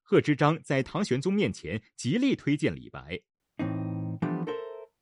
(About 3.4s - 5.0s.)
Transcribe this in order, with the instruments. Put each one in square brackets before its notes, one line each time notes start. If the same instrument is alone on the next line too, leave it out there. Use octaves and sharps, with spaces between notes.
[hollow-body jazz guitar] A2 E3 C4 D#4
E3 F3 G3 A3 B3 D4
A4 A#4 C5 E5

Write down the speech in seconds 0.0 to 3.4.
贺知章在唐玄宗面前极力推荐李白，